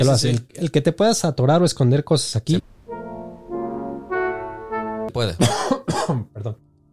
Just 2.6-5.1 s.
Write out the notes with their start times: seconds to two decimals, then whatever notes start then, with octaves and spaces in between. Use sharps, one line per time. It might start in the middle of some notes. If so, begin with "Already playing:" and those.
2.88 A#2 F3 A3 A#4
3.48 C#2 C#3 F#3 A#3 F4
4.09 A2 A3 F#4
4.70 A2 A3 A4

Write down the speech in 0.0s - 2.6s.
lo hace. El, que te puedas atorar o esconder cosas aquí. Se